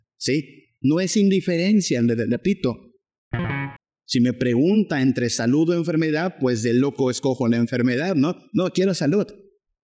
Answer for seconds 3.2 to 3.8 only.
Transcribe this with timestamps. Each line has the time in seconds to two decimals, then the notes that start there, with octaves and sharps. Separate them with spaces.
3.33 A#2
3.39 F3
3.44 A2
3.49 C#3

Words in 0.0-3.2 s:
¿sí? No es indiferencia, repito.